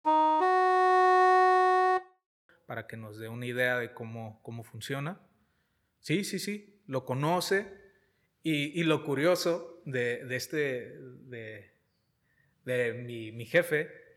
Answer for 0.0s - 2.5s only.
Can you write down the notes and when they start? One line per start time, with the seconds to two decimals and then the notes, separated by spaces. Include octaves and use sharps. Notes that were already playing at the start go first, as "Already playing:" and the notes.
0.06 D#4
0.40 F#4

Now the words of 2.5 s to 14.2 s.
para que nos dé una idea de cómo, cómo funciona? Sí, sí, sí, lo conoce. Y, lo curioso de, este, de mi, mi jefe,